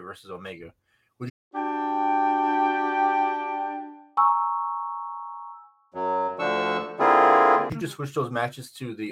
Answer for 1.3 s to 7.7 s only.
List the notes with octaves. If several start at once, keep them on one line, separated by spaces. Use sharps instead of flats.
D4 F#4 G4 G5
G#5 A#5 C#6 E6
F#2 F#3
D2 D3 F3 D4 C#6 E6
D3 A#3 C4 E4 F4 G#4